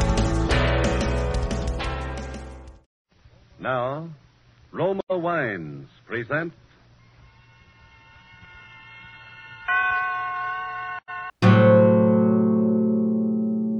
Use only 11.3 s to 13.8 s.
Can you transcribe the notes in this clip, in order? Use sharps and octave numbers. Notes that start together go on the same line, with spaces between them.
A2 C3 F#3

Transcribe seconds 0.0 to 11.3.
Now, Roma Wines present